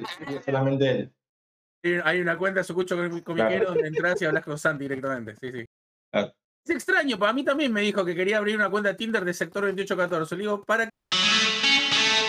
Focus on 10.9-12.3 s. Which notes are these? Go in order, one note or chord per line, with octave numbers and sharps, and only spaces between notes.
F#3
G#3
A3
C#4
G#3
A3